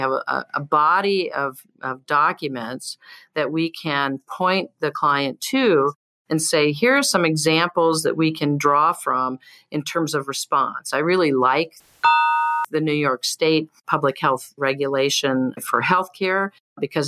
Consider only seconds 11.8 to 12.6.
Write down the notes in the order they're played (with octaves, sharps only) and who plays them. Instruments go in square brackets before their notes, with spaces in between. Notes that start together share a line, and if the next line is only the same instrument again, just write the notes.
[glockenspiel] A#5 D#6 F#6